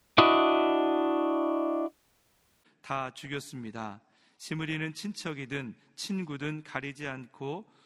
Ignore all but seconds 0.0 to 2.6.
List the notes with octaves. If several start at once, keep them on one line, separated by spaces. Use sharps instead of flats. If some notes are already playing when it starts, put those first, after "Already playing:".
D4 E4 F#4 D#5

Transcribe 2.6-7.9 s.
다 죽였습니다. 시므리는 친척이든 친구든 가리지 않고